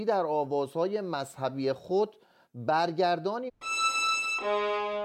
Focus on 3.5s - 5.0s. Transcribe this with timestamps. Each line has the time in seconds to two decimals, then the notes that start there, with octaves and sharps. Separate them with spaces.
3.68 E6
4.44 G#3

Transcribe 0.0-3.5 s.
در آوازهای مذهبی خود برگردانی